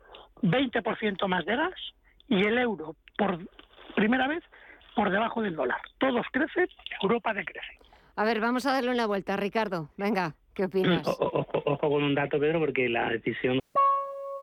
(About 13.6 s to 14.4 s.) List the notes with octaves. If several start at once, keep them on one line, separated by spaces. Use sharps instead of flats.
C#5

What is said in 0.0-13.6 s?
20% más de gas y el euro por primera vez por debajo del dólar. Todos crecen, Europa decrece. A ver, vamos a darle una vuelta, Ricardo. Venga, ¿qué opinas? Ojo, con un dato, Pedro, porque la decisión